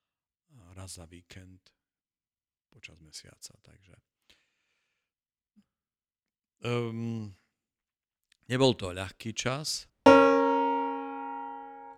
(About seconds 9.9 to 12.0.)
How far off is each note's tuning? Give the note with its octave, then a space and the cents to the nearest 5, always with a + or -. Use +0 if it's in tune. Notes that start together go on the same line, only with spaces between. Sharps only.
C#4 -20 A#4 +0